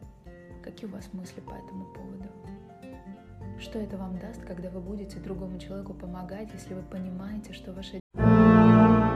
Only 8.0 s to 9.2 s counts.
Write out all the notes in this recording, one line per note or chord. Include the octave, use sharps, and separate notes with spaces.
A#1 A#2 A3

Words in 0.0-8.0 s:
Какие у вас мысли по этому поводу? Что это вам даст, когда вы будете другому человеку помогать, если вы понимаете, что ваше